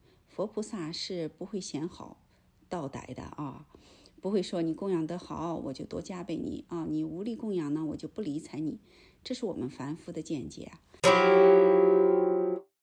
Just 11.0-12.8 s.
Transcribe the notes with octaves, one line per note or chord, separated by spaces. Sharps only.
F3 F#3 E4 G4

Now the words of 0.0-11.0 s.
佛菩萨是不会嫌好道歹的啊，不会说你供养得好，我就多加倍你啊；你无力供养呢，我就不理睬你。这是我们凡夫的见解啊。